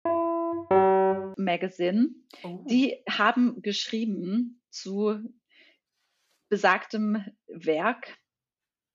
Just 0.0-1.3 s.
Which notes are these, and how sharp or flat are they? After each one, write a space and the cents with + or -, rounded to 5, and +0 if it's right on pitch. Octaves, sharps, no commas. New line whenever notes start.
E4 +30
G3 -45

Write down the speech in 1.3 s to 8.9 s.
Magazine. Oh. Die haben geschrieben zu besagtem Werk,